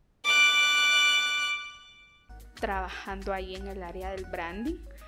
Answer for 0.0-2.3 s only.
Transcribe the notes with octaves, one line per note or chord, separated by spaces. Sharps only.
D6 F#6